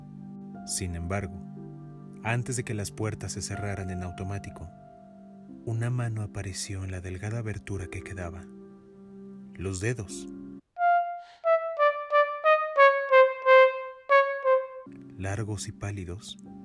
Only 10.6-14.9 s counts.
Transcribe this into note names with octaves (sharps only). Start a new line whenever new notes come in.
F5
E5
D5
D5
D#5
C#5
C5
C5
C#5
C5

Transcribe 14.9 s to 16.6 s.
largos y pálidos,